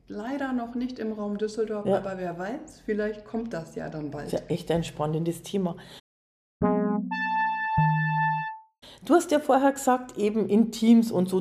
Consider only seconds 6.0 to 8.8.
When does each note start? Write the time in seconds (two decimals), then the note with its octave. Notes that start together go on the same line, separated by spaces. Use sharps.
6.62 F#3 G#3 B3 C4
7.11 A5
7.78 D#3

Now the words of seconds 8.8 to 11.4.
Du hast ja vorher gesagt, eben in Teams und so.